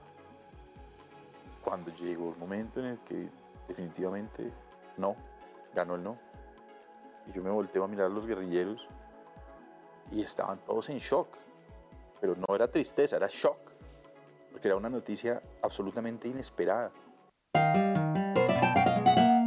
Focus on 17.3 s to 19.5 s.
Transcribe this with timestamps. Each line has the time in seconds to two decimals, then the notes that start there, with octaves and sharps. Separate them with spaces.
17.54 D#3 D#5 F5
17.74 G3
17.95 D#3
18.15 G3
18.35 B2 A#4 C5
18.49 D5 E5
18.55 B2
18.62 G5 A5
18.76 B2 F5 G5
18.86 D#5 F5
18.96 G#3
19.06 E5 F#5
19.17 A#3 E5 F#5